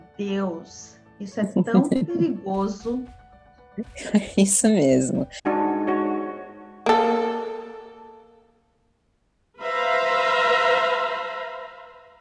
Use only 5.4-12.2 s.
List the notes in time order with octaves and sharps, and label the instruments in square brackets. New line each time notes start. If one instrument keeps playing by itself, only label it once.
[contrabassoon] G#2 [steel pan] D4 F#4 G#5
[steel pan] F#4 C#5
[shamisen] A#3 A4
[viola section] B4 C5 E5 F5 A#5 B5